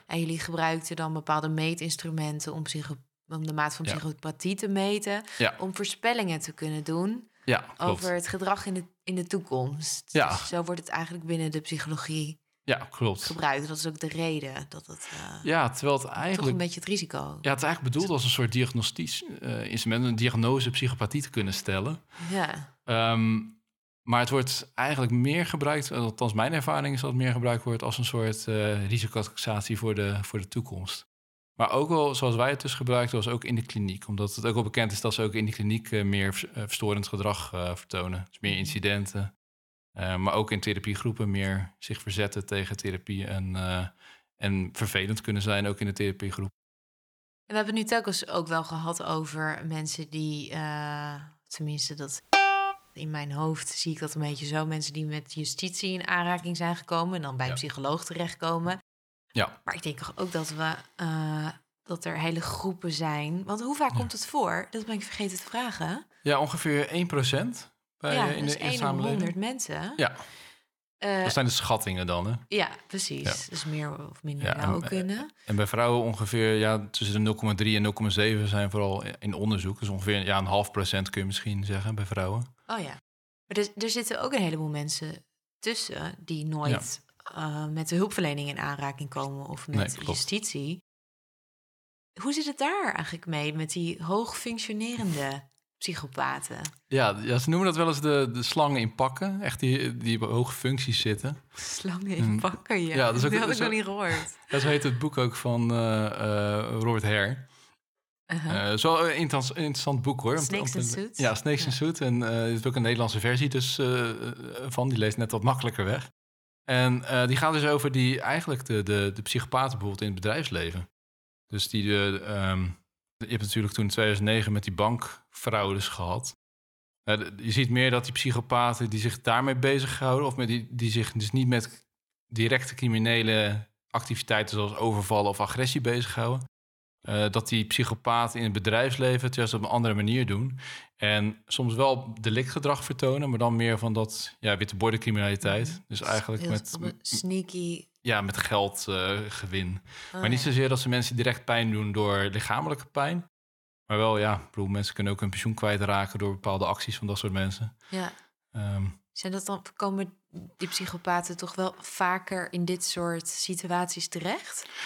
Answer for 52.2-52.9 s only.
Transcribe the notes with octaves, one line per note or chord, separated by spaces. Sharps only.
G4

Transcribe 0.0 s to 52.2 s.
En jullie gebruikten dan bepaalde meetinstrumenten om, psycho, om de maat van Ja. psychopathie te meten, om voorspellingen te kunnen doen. over het gedrag in de, in de toekomst. Ja. Dus zo wordt het eigenlijk binnen de psychologie Ja, klopt. gebruikt. Dat is ook de reden dat het eh, Ja, terwijl het toch eigenlijk een beetje het risico. Ja, het is eigenlijk bedoeld als een soort diagnostisch eh, instrument, een diagnose psychopathie te kunnen stellen. Ja, Ehm, maar het wordt eigenlijk meer gebruikt, althans mijn ervaring is dat het meer gebruikt wordt als een soort eh risicotaxatie voor de, voor de toekomst. Maar ook wel, zoals wij het dus gebruikten, was ook in de kliniek. Omdat het ook wel bekend is dat ze ook in de kliniek meer vers- verstorend gedrag vertonen. Dus meer incidenten. Eh, maar ook in therapiegroepen meer zich verzetten tegen therapie en, eh, en vervelend kunnen zijn, ook in de therapiegroep. en we hebben het nu telkens ook wel gehad over mensen die, eh, tenminste dat